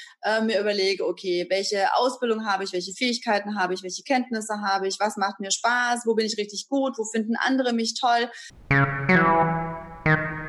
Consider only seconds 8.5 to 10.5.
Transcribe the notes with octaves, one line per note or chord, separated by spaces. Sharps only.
C#3
F#3
E3
D#3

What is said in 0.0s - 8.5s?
äh, mir überlege, okay, welche Ausbildung habe ich, welche Fähigkeiten habe ich, welche Kenntnisse habe ich, was macht mir Spaß, wo bin ich richtig gut, wo finden andere mich toll,